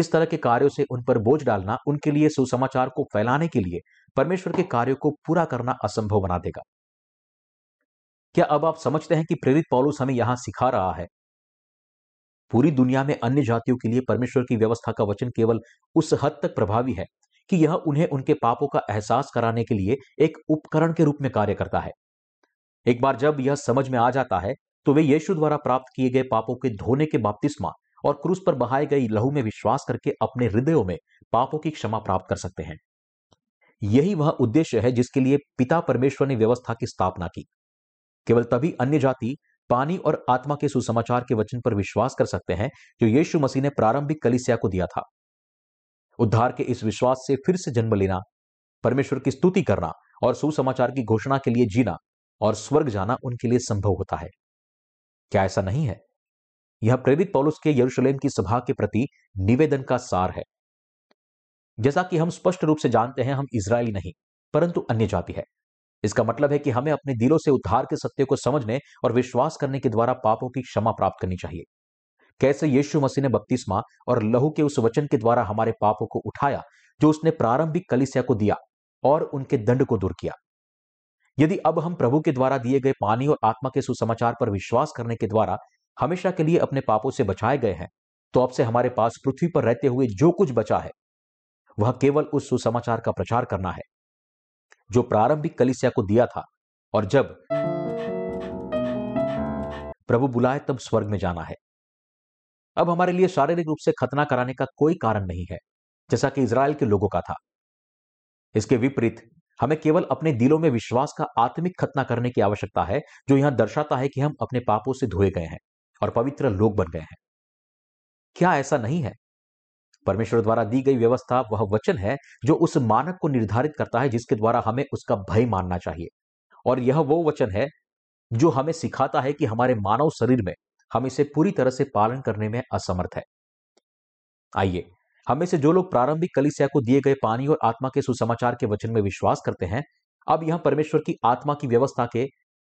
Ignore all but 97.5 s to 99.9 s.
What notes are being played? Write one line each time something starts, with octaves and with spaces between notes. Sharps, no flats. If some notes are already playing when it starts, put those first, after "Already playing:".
Already playing: D3 E5
F3
A#3
F#3
C2
C2
B2 D#5
G#3
C#3 E5
D2
D2